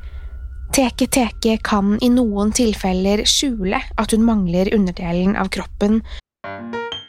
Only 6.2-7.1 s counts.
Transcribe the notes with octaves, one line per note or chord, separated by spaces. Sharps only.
G2
A#2
A#4
G7